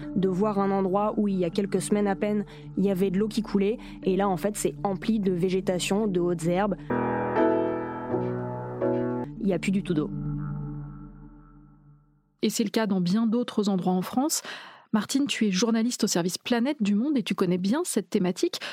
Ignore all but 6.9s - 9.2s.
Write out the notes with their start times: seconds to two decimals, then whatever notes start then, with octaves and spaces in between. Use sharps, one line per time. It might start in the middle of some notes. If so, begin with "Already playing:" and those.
Already playing: E1 E2 B2 B3
7.36 B2 B3 E4 A4
8.09 B1 B2 F#3
8.81 B2 B3 E4 C#5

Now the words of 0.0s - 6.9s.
de voir un endroit où il y a quelques semaines à peine, il y avait de l'eau qui coulait. Et là, en fait, c'est empli de végétation, de hautes herbes.